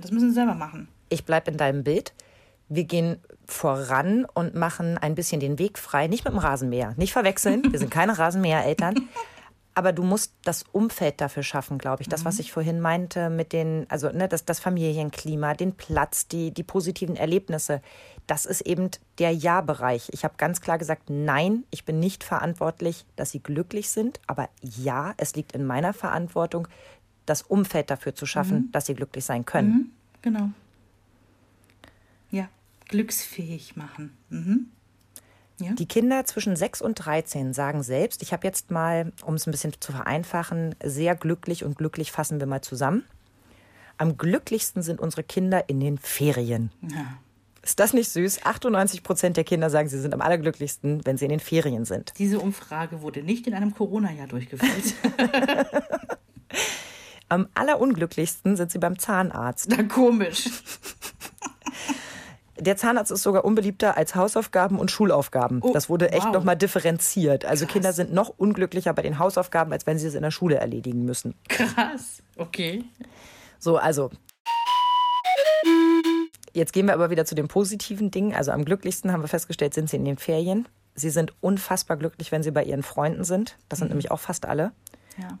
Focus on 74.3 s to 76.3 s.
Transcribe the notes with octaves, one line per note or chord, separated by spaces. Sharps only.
A#5
B5
F#5
C#5
D#5
E4
E4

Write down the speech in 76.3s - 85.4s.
jetzt gehen wir aber wieder zu den positiven Dingen. Also am glücklichsten haben wir festgestellt, sind sie in den Ferien. Sie sind unfassbar glücklich, wenn sie bei ihren Freunden sind. Das sind nämlich auch fast alle. Ja.